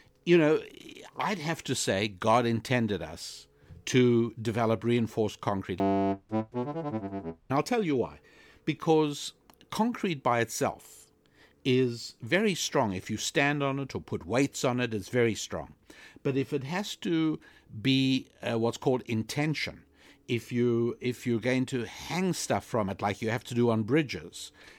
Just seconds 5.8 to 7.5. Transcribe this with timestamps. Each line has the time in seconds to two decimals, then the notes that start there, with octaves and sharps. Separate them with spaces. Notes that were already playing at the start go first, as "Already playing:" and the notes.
Already playing: G2
6.32 A2
6.54 B2
6.65 D3
6.74 E3
6.82 D3
6.91 A2
7.00 G2
7.10 G2
7.21 E2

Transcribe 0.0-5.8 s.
you know, I'd have to say God intended us to develop reinforced concrete.